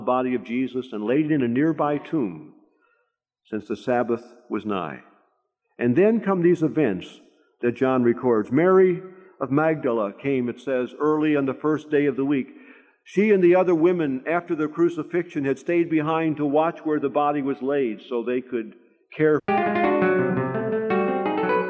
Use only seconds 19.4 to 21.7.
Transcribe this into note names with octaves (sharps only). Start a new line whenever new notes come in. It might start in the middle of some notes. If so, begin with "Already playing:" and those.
G#3 G4
F4
G#3
F4
D4 F#4
F#3
C3
C3
A3
A3
G3 F#4
C4
D#4 G#4
A4
F#3
B4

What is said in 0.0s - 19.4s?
body of Jesus and laid it in a nearby tomb, since the Sabbath was nigh. And then come these events that John records. Mary of Magdala came, it says, early on the first day of the week. She and the other women, after the crucifixion, had stayed behind to watch where the body was laid so they could care